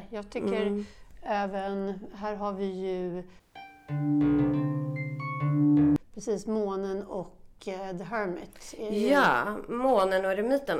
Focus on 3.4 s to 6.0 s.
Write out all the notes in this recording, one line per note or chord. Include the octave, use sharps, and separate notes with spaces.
G5
D3
B1
C3
C4
C7
C#6
D3
D#1